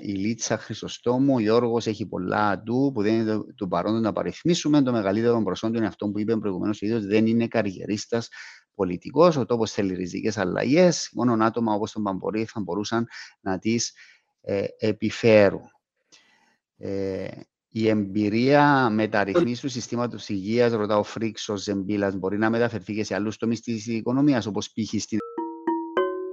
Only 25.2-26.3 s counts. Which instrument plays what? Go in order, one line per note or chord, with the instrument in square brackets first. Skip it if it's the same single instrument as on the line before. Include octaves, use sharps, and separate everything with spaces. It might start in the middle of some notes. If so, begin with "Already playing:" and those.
Already playing: [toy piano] A#4
E4
E4
F#4 C#5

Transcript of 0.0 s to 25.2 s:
η Λίτσα Χρυσοστόμου, ο Γιώργος έχει πολλά του που δεν είναι το, το παρόν να παριθμίσουμε. Το μεγαλύτερο προσόντο είναι αυτό που είπε προηγουμένως ο ίδιος. Δεν είναι καριερίστας πολιτικός. Ο τόπος θέλει ριζικές αλλαγές. Μόνο άτομα όπως τον Παμπορή θα μπορούσαν να τις ε, επιφέρουν. Ε, η εμπειρία μεταρρυθμίση του συστήματος υγείας, ρωτά ο Φρίξος Ζεμπίλας, μπορεί να μεταφερθεί και σε άλλους τομείς της οικονομίας, όπως π.χ. στην